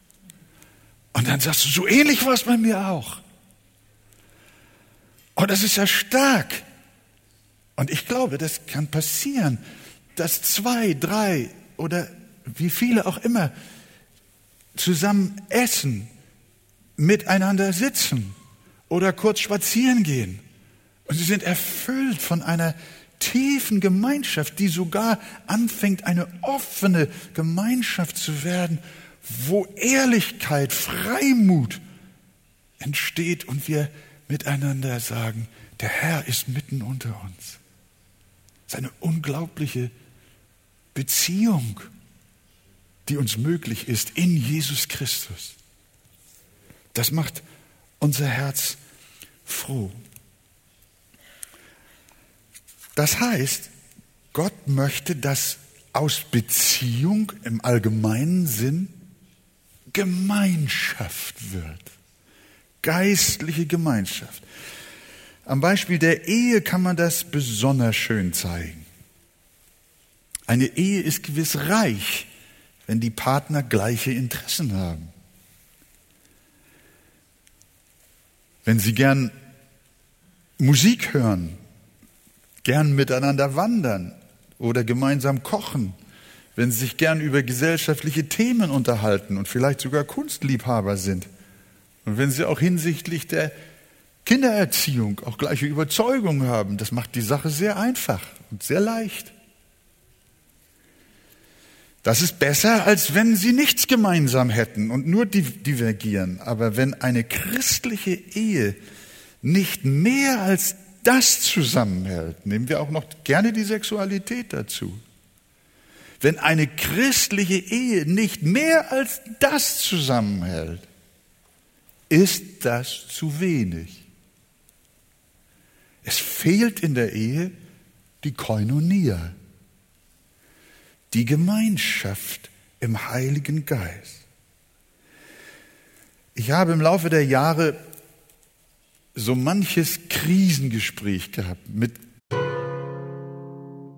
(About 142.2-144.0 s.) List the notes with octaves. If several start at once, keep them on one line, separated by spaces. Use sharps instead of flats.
C#3 F3 B4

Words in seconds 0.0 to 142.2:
Und dann sagst du, so ähnlich war es bei mir auch. Und das ist ja stark. Und ich glaube, das kann passieren, dass zwei, drei oder wie viele auch immer zusammen essen, miteinander sitzen oder kurz spazieren gehen. Und sie sind erfüllt von einer tiefen Gemeinschaft, die sogar anfängt, eine offene Gemeinschaft zu werden, wo Ehrlichkeit, Freimut entsteht und wir miteinander sagen, der Herr ist mitten unter uns. Seine unglaubliche Beziehung die uns möglich ist in Jesus Christus. Das macht unser Herz froh. Das heißt, Gott möchte, dass aus Beziehung im allgemeinen Sinn Gemeinschaft wird. Geistliche Gemeinschaft. Am Beispiel der Ehe kann man das besonders schön zeigen. Eine Ehe ist gewiss reich wenn die Partner gleiche Interessen haben. Wenn sie gern Musik hören, gern miteinander wandern oder gemeinsam kochen, wenn sie sich gern über gesellschaftliche Themen unterhalten und vielleicht sogar Kunstliebhaber sind und wenn sie auch hinsichtlich der Kindererziehung auch gleiche Überzeugungen haben, das macht die Sache sehr einfach und sehr leicht. Das ist besser, als wenn sie nichts gemeinsam hätten und nur divergieren. Aber wenn eine christliche Ehe nicht mehr als das zusammenhält, nehmen wir auch noch gerne die Sexualität dazu. Wenn eine christliche Ehe nicht mehr als das zusammenhält, ist das zu wenig. Es fehlt in der Ehe die Koinonia die Gemeinschaft im Heiligen Geist. Ich habe im Laufe der Jahre so manches Krisengespräch gehabt mit